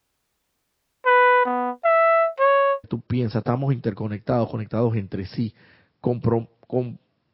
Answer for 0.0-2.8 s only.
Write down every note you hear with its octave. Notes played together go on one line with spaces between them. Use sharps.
B4
B3
E5
C#5